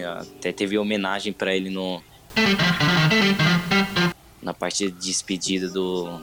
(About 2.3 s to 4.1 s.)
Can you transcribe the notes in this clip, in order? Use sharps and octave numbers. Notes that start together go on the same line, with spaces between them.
A3
G3
D#3
F3
D3
F3
D#3
A3
G3
D#3
F3
G3
F3